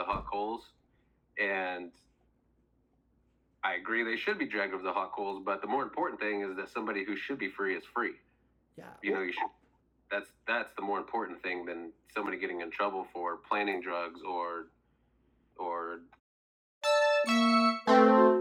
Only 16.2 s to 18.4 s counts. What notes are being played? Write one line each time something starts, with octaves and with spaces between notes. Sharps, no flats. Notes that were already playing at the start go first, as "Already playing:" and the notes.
D5 A5 E6
A#3 E5 C#6 C#7
A3 C4 B4
F#4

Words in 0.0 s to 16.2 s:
hot coals, and I agree they should be dragged over the hot coals. But the more important thing is that somebody who should be free is free. yeah You know, you should. That's that's the more important thing than somebody getting in trouble for planting drugs or or